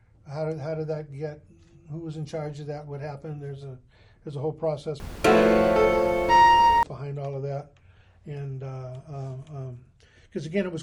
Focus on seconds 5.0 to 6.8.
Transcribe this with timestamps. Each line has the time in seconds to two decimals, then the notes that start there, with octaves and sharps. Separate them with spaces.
5.24 F3 A3 E4 F#4 B4 C#5
5.76 A4
6.29 A#5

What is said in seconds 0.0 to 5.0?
How did how did that get? Who was in charge of that? What happened? There's a there's a whole process